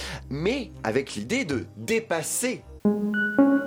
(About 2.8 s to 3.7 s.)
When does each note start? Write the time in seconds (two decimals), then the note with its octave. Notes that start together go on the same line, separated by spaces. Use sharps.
2.85 G#3
3.14 F#6
3.39 C#4